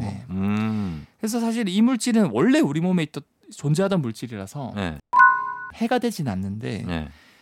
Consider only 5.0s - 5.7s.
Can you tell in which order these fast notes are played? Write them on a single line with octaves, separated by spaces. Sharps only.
B5 C6 F#6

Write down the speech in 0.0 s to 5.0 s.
네. 음. 그래서 사실 이 물질은 원래 우리 몸에 있던 존재하던 물질이라서 네.